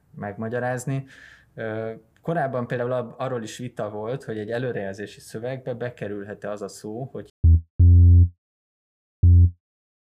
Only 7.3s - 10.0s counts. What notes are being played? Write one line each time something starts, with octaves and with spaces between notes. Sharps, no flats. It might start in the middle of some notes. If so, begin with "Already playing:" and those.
E2
F2
F2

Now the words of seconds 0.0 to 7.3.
megmagyarázni. Korábban például arról is vita volt, hogy egy előrejelzési szövegbe bekerülhet-e az a szó, hogy